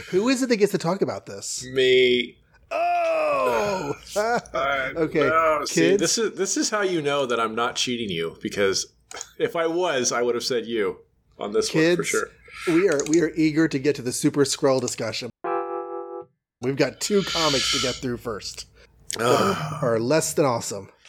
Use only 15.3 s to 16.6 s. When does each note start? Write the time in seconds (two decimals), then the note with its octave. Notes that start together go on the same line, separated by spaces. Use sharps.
15.44 F4 G4 B4 G#5 D6 E6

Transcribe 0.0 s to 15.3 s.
Who is it that gets to talk about this? Me. Oh! Okay, no, see, kids. this is this is how you know that I'm not cheating you because if I was, I would have said you on this one for sure. We are we are eager to get to the Super Scroll discussion.